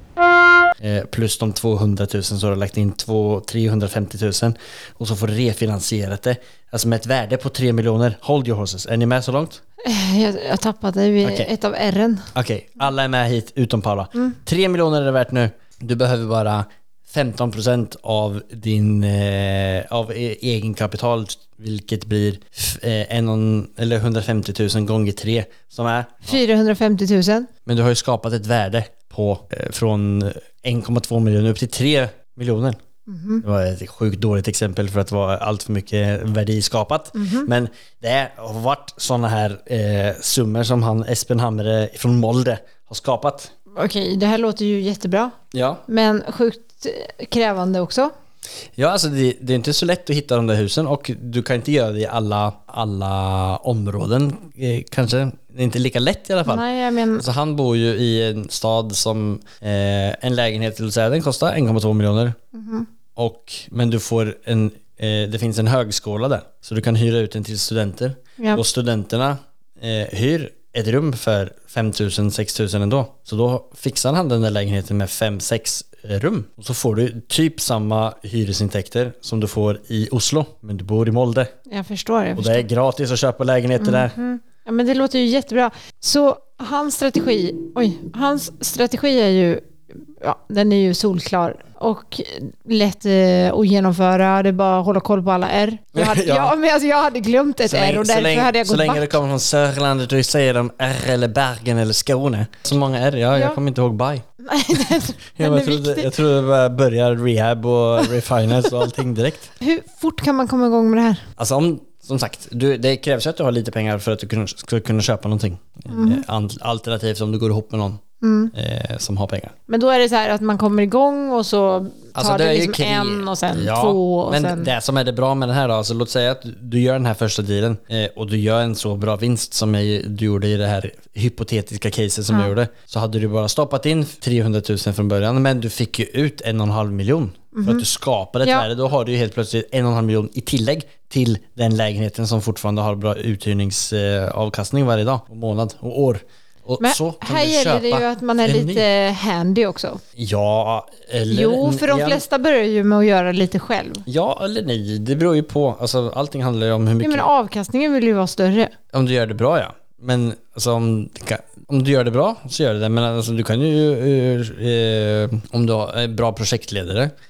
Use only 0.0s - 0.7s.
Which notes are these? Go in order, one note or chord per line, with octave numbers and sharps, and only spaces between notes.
F4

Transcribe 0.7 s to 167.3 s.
Eh, plus de 200 000 så har du lagt in 2, 350 000 och så får du refinansierat det. Alltså med ett värde på 3 miljoner. Hold your horses. Är ni med så långt? Jag, jag tappade Okej. ett av R'n. Okej, alla är med hit utom Paula. 3 miljoner är det värt nu. Du behöver bara 15% av din eh, av e- egenkapital vilket blir eh, en, eller 150 000 gånger 3 som är 450 000. Men du har ju skapat ett värde på eh, från 1,2 miljoner upp till 3 miljoner. Det var ett sjukt dåligt exempel för att det var allt för mycket värde skapat. Men det har varit sådana här eh, summor som han Espen Hamre från Molde har skapat. Okej, det här låter ju jättebra. Ja, Men sjukt krävande också. ja alltså det, det är inte så lätt att hitta de där husen och du kan inte göra det i alla, alla områden eh, kanske. Det är inte lika lätt i alla fall. Nej, jag men Alltså han bor ju i en stad som eh, en lägenhet säga den kostar 1,2 miljoner. Och, men du får en, eh, det finns en högskola där. Så du kan hyra ut den till studenter. Ja. Och studenterna eh, hyr ett rum för 5 000, 6 000 ändå. Så då fixar han den där lägenheten med 5-6 rum. Och så får du typ samma hyresintäkter som du får i Oslo. Men du bor i Molde. jag förstår. Jag Och förstår. det är gratis att köpa lägenheter där. Ja, men det låter ju jättebra. Så hans strategi, oj, hans strategi är ju, ja, den är ju solklar och lätt eh, att genomföra. Det är bara att hålla koll på alla R. Jag hade, Ja. ja. men alltså, jag hade glömt ett Så R länge, och så därför länge, hade jag så gått länge det back. kommer från Sörlandet och säger de R eller Bergen eller Skåne. Så många R, ja, Ja. jag kommer inte ihåg baj. Jag, trodde, jag trodde det bara börjar rehab och refinance och allting direkt. Hur fort kan man komma igång med det här? Alltså om, som sagt, du, det krävs ju att du har lite pengar för att du ska kunna köpa någonting. Mm. Alternativt om du går ihop med någon eh, som har pengar. Men då är det så här att man kommer igång och så tar Alltså, det, ju liksom en och sen Ja, två och men sen... det som är det bra med den här då, alltså låt säga att du gör den här första dealen eh, och du gör en så bra vinst som är, du gjorde i det här hypotetiska caset som Ja. du gjorde. Så hade du bara stoppat in 300 000 från början men du fick ju ut en och en halv miljon. För att du skapade ett Mhm. Ja. värde. Då har du ju helt plötsligt en och en halv miljon i tillägg till den lägenheten som fortfarande har bra uthyrningsavkastning varje dag och månad och år. Och Men här gäller det ju att man är ny. lite handy också. Ja, eller... Jo, för de ja. flesta börjar ju med att göra lite själv. Ja eller nej, det beror ju på. Alltså, allting handlar ju om hur Ja, mycket... men avkastningen vill ju vara större. Om du gör det bra ja. Men alltså, om, om du gör det bra så gör du det. Men alltså, du kan ju, eh, eh, om du är bra projektledare